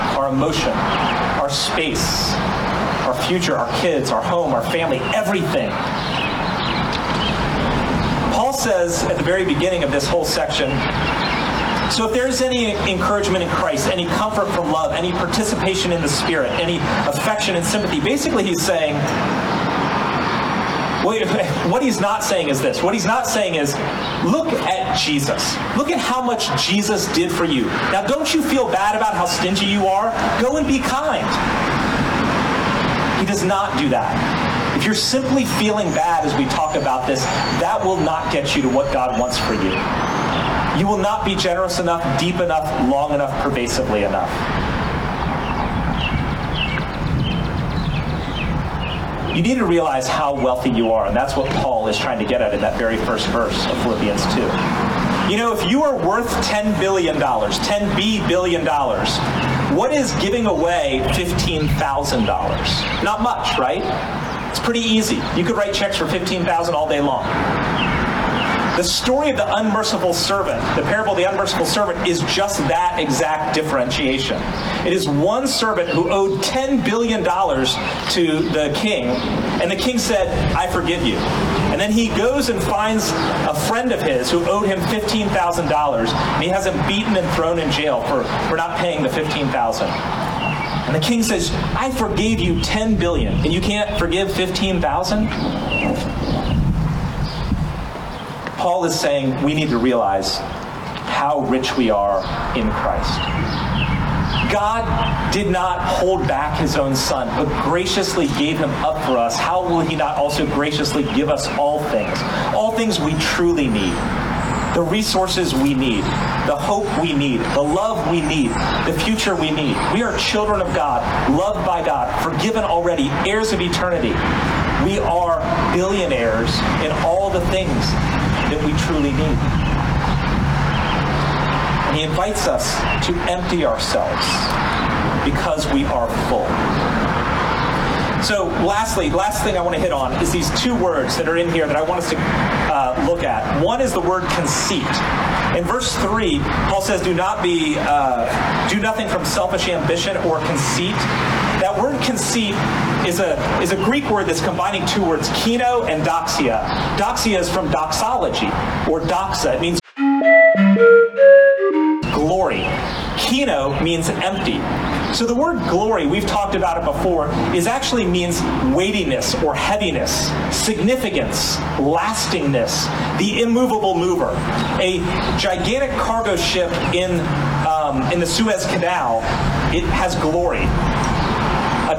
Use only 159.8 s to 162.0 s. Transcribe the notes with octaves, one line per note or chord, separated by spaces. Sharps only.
C#4
E5
G3
A#4
C#5
G4
D#4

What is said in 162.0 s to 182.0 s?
glory. Kino means empty. So the word glory, we've talked about it before, is actually means weightiness or heaviness, significance, lastingness, the immovable mover. A gigantic cargo ship in um, in the Suez Canal, it has glory. A